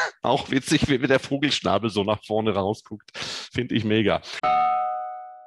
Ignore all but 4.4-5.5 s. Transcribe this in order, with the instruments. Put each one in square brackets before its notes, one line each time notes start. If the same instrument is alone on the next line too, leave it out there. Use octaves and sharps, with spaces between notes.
[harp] D#5 F#5 D#6 E6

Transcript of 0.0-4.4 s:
Auch witzig, wie der Vogelschnabel so nach vorne rausguckt. Finde ich mega.